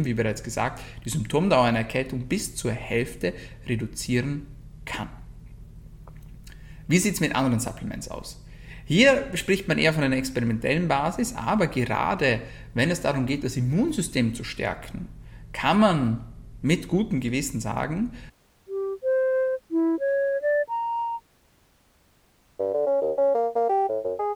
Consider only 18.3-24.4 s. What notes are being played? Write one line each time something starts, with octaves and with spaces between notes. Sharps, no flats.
G4
C5
E4
C#5
D5
A#5
G2
D3
C#4
D#2
C#4
A#3
A#3
G4
A2
F#2
G#4